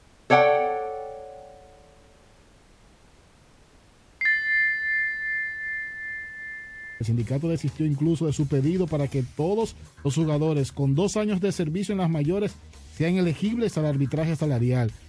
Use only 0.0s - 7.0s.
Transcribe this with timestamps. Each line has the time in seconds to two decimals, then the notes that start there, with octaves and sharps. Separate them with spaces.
0.30 A4 C#5 D5 F#5 G5
4.21 A6 C7